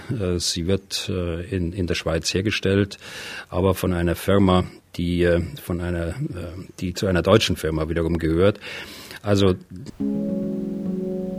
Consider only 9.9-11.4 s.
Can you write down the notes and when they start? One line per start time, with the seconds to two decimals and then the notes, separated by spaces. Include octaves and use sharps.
10.00 G#3 C#4
10.15 E3
10.29 F#3
10.43 E3
10.86 F#3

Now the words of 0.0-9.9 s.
Äh, sie wird äh, in, in der Schweiz hergestellt, aber von einer Firma, die äh, von einer, die zu einer deutschen Firma wiederum gehört. Also